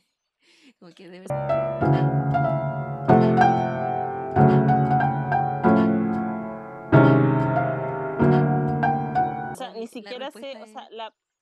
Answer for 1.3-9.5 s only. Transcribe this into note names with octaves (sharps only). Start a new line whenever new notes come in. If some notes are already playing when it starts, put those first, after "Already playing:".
Already playing: C#2 D5
E5
D2 C#3 E3 F5
F5
E5
C3 F3 A3 F#5
F#5
G5
D2 C#3 F#3 A3 F#5
F#5
F#5
G5
G5
A2 F3 A3 C#4 E4 F#5
C2 C3 D#3 G#3 C#4
F5
D2 D3 F#3 A#3
G5
F#5